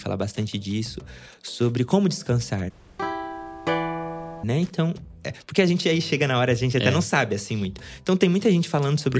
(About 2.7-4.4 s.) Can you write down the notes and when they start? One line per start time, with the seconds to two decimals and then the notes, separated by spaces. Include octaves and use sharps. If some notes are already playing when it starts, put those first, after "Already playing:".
2.99 E4 G4
3.67 E3 D5 F#5